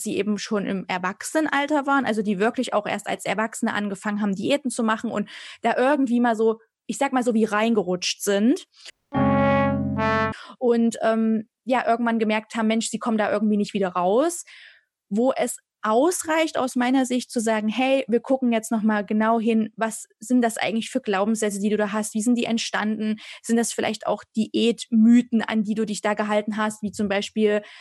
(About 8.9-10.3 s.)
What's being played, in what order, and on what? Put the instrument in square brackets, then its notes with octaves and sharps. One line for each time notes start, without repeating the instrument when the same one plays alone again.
[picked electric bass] F#2 C#3 G#3 C4 [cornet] C#4
[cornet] A3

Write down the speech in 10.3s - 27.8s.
und ähm, ja irgendwann gemerkt haben, Mensch, sie kommen da irgendwie nicht wieder raus, wo es ausreicht aus meiner Sicht zu sagen, hey, wir gucken jetzt noch mal genau hin, was sind das eigentlich für Glaubenssätze, die du da hast? Wie sind die entstanden? Sind das vielleicht auch Diätmythen, an die du dich da gehalten hast, wie zum Beispiel